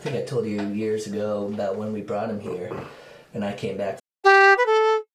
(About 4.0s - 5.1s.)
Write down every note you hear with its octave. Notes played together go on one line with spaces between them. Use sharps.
G4
B4
A4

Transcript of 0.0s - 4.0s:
think I told you years ago about when we brought him here. And I came back